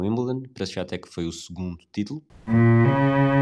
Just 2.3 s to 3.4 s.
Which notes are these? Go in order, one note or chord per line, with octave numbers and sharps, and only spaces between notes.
A#2
C#3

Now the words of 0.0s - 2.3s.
Wimbledon. Para Swiatek foi o segundo título,